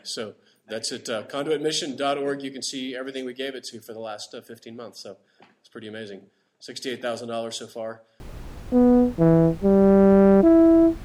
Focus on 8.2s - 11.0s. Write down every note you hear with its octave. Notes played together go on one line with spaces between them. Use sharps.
B3
E3
G3
E4